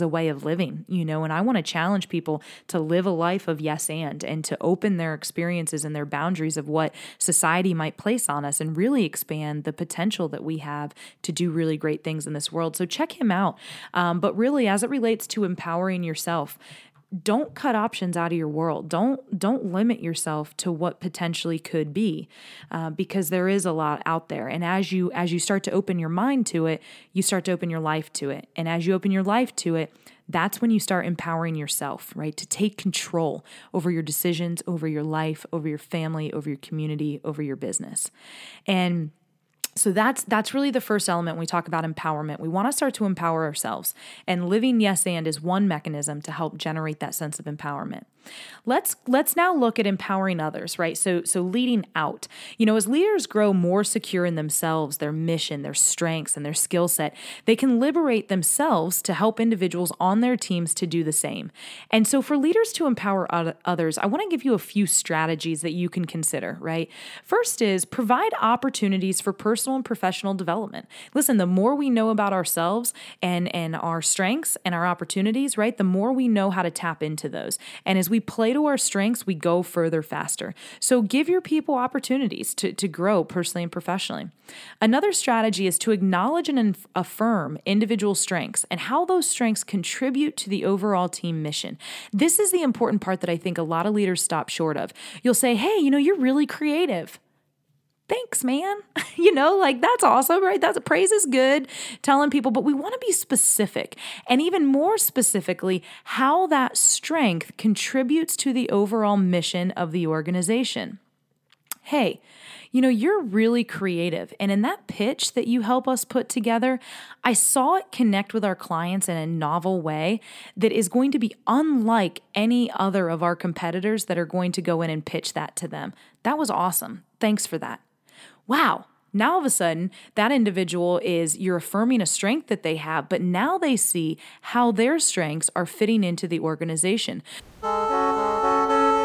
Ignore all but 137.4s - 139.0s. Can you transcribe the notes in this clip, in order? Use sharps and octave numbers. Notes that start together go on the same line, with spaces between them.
G#3 A4
C#4 F#4
G#3
C#4 F#4
C#4 A4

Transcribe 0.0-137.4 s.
a way of living, you know, and I want to challenge people to live a life of yes and and to open their experiences and their boundaries of what society might place on us and really expand the potential that we have to do really great things in this world. So check him out. Um, but really, as it relates to empowering yourself, don't cut options out of your world. Don't don't limit yourself to what potentially could be uh, because there is a lot out there. And as you as you start to open your mind to it you start to open your life to it. And as you open your life to it that's when you start empowering yourself right? To take control over your decisions over your life over your family over your community over your business. And so that's that's really the first element when we talk about empowerment. We want to start to empower ourselves. And living yes and is one mechanism to help generate that sense of empowerment. Let's let's now look at empowering others, right? So so leading out. You know, as leaders grow more secure in themselves, their mission, their strengths and their skill set, they can liberate themselves to help individuals on their teams to do the same. And so for leaders to empower others, I want to give you a few strategies that you can consider, right? First is provide opportunities for personal and professional development. Listen, the more we know about ourselves and and our strengths and our opportunities, right? The more we know how to tap into those. And as we we play to our strengths, we go further faster. So give your people opportunities to, to grow personally and professionally. Another strategy is to acknowledge and affirm individual strengths and how those strengths contribute to the overall team mission. This is the important part that I think a lot of leaders stop short of. You'll say, hey, you know, you're really creative thanks, man. you know, like that's awesome, right? That's praise is good, telling people, but we want to be specific. And even more specifically, how that strength contributes to the overall mission of the organization. Hey, you know, you're really creative. And in that pitch that you help us put together, I saw it connect with our clients in a novel way that is going to be unlike any other of our competitors that are going to go in and pitch that to them. That was awesome. Thanks for that wow, now all of a sudden, that individual is, you're affirming a strength that they have, but now they see how their strengths are fitting into the organization.